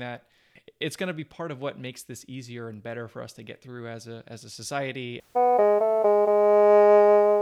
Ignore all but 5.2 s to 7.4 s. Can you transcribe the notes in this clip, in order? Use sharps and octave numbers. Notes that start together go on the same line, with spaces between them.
B3
G#3
A3
G#3
G#3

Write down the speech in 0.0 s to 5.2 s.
that it's going to be part of what makes this easier and better for us to get through as a as a society,